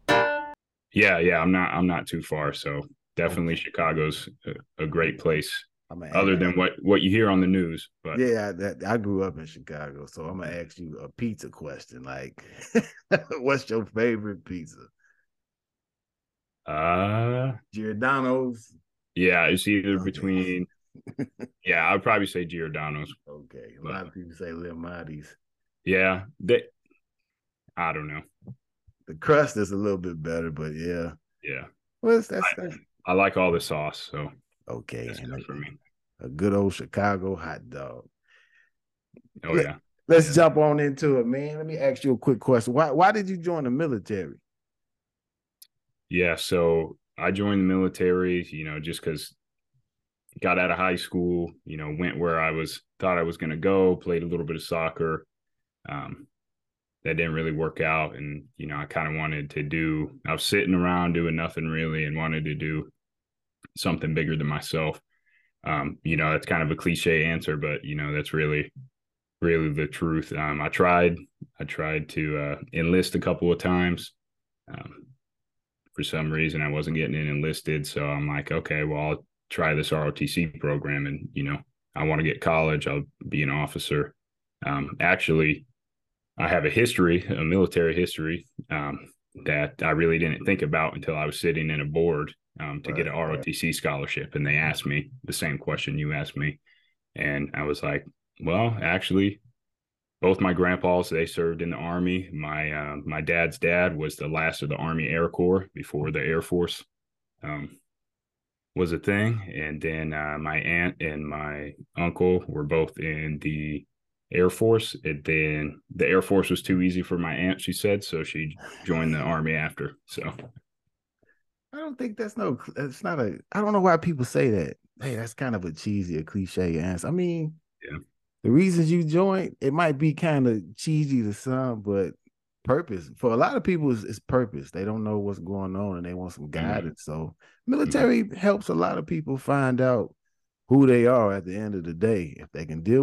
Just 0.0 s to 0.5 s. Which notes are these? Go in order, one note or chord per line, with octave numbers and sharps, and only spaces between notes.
A#2 G3 A#3 D4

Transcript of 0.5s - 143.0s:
yeah, yeah, I'm not I'm not too far. So definitely Chicago's a, a great place I'm other ask- than what what you hear on the news. But Yeah, I, that, I grew up in Chicago, so I'm gonna ask you a pizza question. Like, what's your favorite pizza? uh Giordano's. yeah, it's either Okay. between yeah, I'd probably say Giordano's. Okay, a lot of people say Lil. Yeah, they I don't know. The crust is a little bit better, but yeah. Yeah. Well, that's, that's, I- that's I like all the sauce, so okay. that's good for me. A, a good old Chicago hot dog. Oh Yeah. yeah. Let's Yeah. jump on into it, man. Let me ask you a quick question. Why why did you join the military? Yeah, so I joined the military, you know, just because got out of high school, you know, went where I was thought I was going to go, played a little bit of soccer. Um, that didn't really work out, and you know, I kind of wanted to do. I was sitting around doing nothing really, and wanted to do something bigger than myself. Um, you know, that's kind of a cliche answer, but you know, that's really, really the truth. Um, I tried, I tried to uh, enlist a couple of times. Um, for some reason I wasn't getting in enlisted. So I'm like, okay, well, I'll try this ROTC program. And, you know, I want to get college. I'll be an officer. Um, actually, I have a history, a military history um, that I really didn't think about until I was sitting in a board um, to get an Right, right. ROTC scholarship. And they asked me the same question you asked me. And I was like, well, actually, both my grandpas they served in the army my uh, my dad's dad was the last of the army air corps before the air force um, was a thing and then uh, my aunt and my uncle were both in the air force and then the air force was too easy for my aunt she said so she joined the army after so I don't think that's no. It's not a. I don't know why people say that. Hey, that's kind of a cheesy, a cliche answer. I mean, Yeah. the reasons you joined, it might be kind of cheesy to some, but purpose for a lot of people is, is purpose. They don't know what's going on and they want some mm-hmm. guidance. So, military helps a lot of people find out who they are at the end of the day. If they can deal